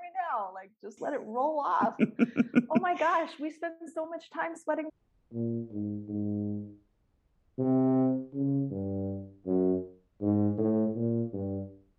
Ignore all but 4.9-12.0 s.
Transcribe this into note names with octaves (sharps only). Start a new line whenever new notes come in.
A#2
G#2
G#2
C3
C#3
G2
F#2
G#2
A2
A#2
G2